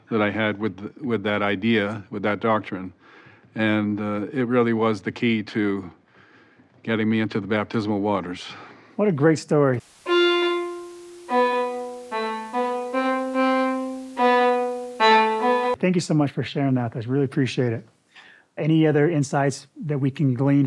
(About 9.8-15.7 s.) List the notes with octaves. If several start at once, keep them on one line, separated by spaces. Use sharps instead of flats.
F4
B3
A3
B3
C4
C4
B3
A3
B3